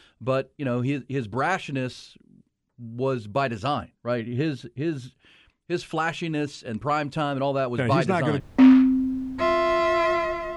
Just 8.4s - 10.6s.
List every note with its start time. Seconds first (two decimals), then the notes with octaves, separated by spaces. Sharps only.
8.59 C4
9.40 F4 E5